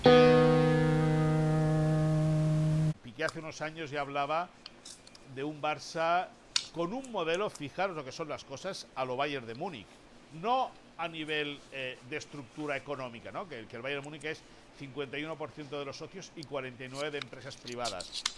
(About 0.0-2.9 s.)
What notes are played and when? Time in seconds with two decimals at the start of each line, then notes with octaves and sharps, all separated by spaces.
0.06 D#3 B3